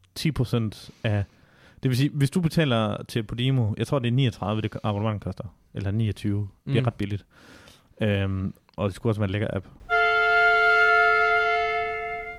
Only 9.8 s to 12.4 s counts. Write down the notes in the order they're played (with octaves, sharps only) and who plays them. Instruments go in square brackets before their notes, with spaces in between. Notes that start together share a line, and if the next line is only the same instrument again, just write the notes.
[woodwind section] A4 F5 [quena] F6